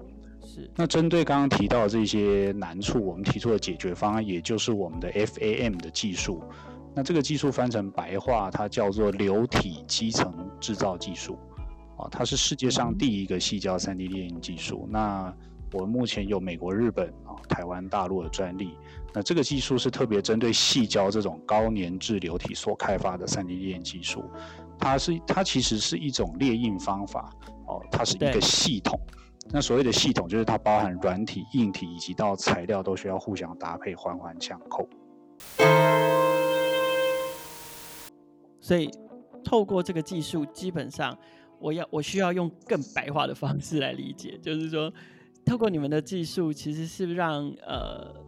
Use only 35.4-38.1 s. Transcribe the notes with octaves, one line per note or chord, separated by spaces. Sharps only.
D#3 E4 A4 C5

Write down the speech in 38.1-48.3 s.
所以透过这个技术，基本上。我要我需要用更白话的方式来理解，就是说，透过你们的技术，其实是让呃